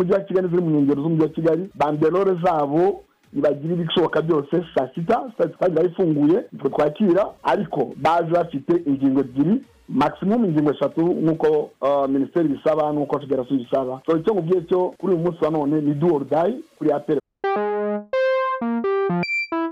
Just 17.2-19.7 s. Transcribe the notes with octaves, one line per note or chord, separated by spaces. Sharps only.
G4
G#3
C5
C5
A#3
G4
F3
D7
E4